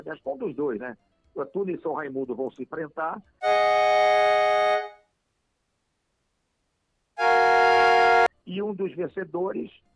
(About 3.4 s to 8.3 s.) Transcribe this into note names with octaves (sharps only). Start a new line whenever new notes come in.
G#4 D#5 F#5
F#4 A#4 F5 G#5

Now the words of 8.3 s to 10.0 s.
e um dos vencedores